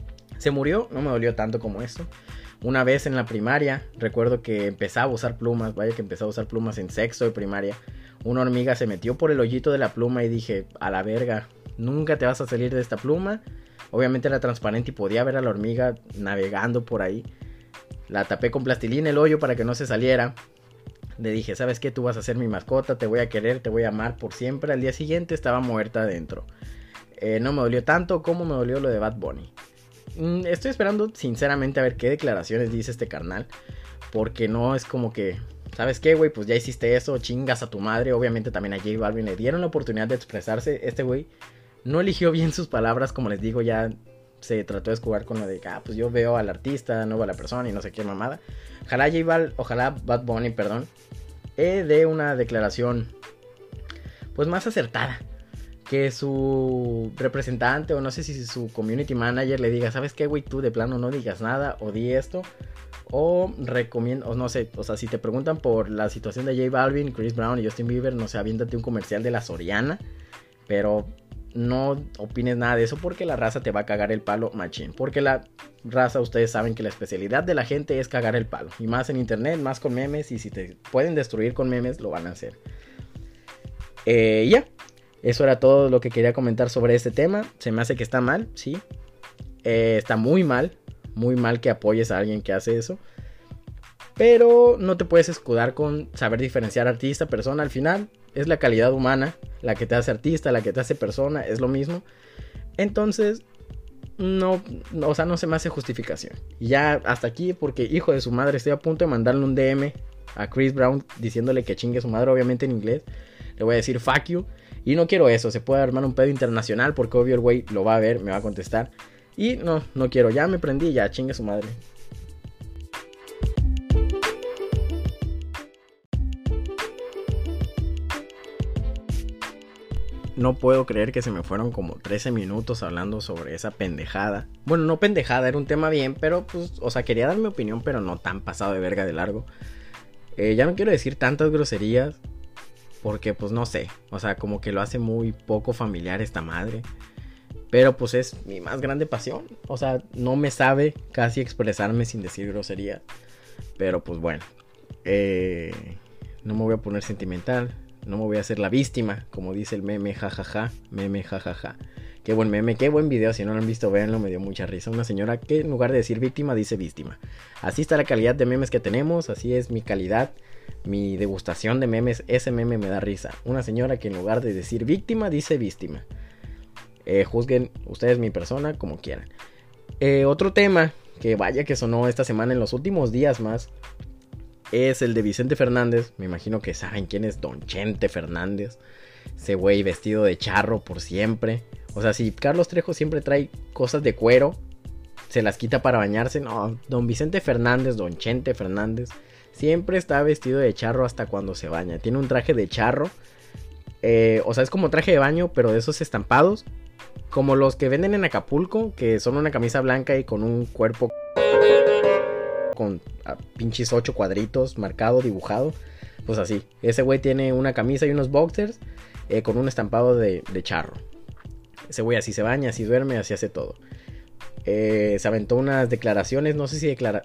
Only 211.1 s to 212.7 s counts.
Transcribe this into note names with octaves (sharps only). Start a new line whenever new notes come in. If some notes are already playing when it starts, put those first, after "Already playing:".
Already playing: D5
G#3 B4 C#5
A#4 C5
G#3
B4 C#5
G#3
G3 C5 D5